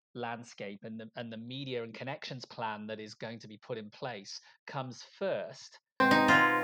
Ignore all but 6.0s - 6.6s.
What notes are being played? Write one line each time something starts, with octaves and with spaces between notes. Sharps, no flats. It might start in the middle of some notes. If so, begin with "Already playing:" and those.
Already playing: B2 G#3 C4
D#4
B2 G#3 F4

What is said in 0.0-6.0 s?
landscape and the, and the media and connections plan that is going to be put in place comes first.